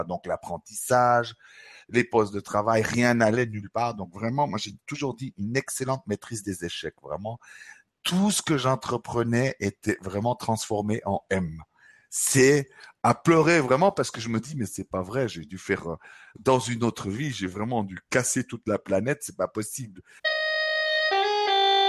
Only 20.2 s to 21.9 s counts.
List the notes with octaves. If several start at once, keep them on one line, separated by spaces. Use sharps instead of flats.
D#5
G4
G#4
G4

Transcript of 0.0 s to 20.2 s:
Donc l'apprentissage, les postes de travail, rien n'allait nulle part. Donc vraiment, moi j'ai toujours dit une excellente maîtrise des échecs. Vraiment, tout ce que j'entreprenais était vraiment transformé en M. C'est à pleurer vraiment parce que je me dis mais c'est pas vrai, j'ai dû faire euh, dans une autre vie, j'ai vraiment dû casser toute la planète, c'est pas possible